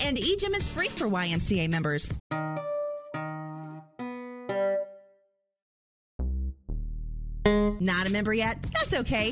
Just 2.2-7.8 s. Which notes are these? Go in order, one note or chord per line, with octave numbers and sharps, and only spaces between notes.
D#3
D5
D#3
B3
G3
C2
D#1
G#3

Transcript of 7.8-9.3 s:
Not a member yet? That's okay.